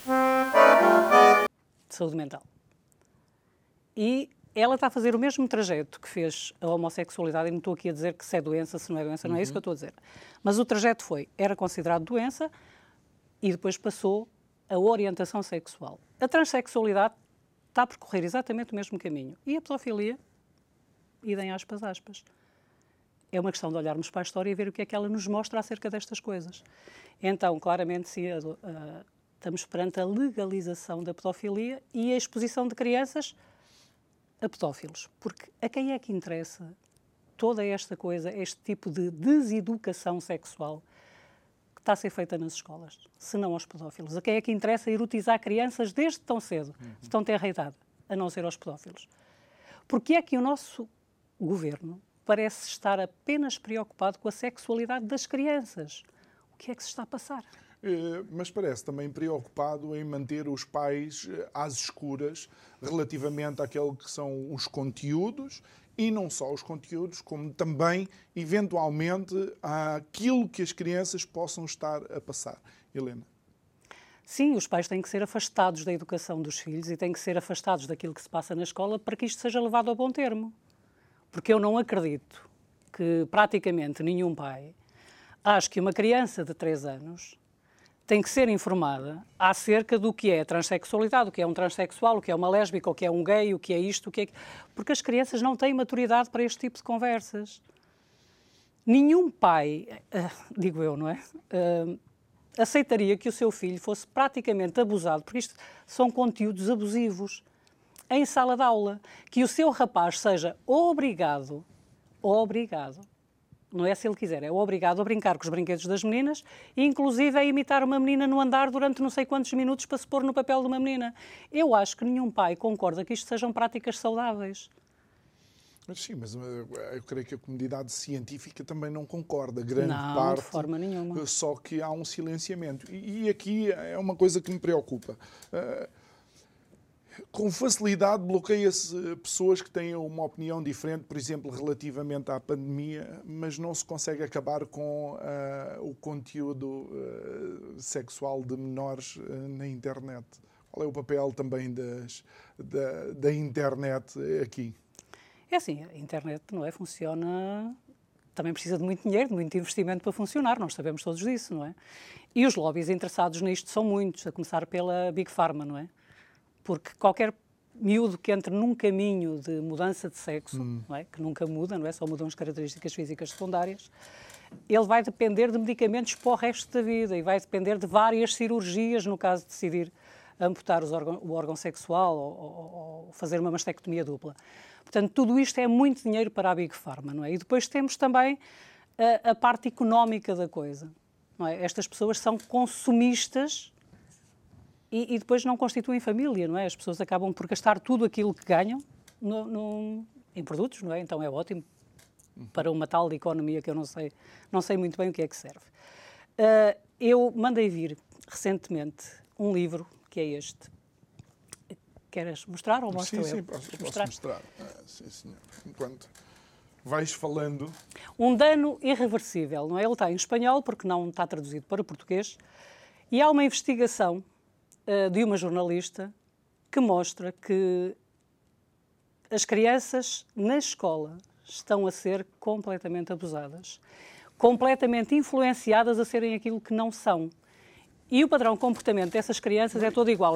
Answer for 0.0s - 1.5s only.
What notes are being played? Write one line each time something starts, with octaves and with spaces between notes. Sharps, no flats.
C4
A3 C#4 D#4 B4 D5
G3 A3 F4
G#3 B3 D5 D#5 D6